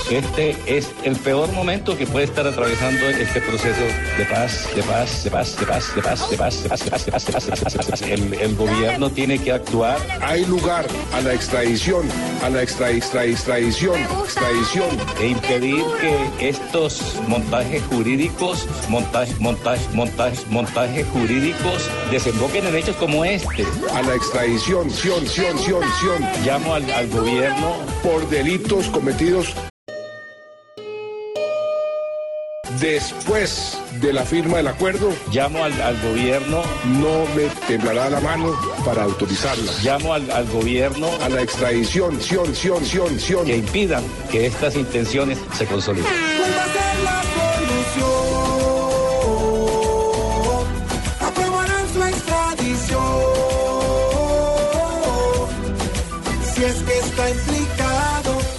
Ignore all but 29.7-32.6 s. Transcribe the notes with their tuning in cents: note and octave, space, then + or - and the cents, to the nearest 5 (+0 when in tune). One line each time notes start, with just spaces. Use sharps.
D#5 -35
G#4 +40
D#5 -30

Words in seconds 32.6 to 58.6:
después de la firma del acuerdo. Llamo al, al gobierno. No me temblará la mano para autorizarla. Llamo al, al gobierno a la extradición, sion, sion, sion, sion. que impidan que estas intenciones se consoliden. ¿Cuál va a ser la solución? Si es que está implicado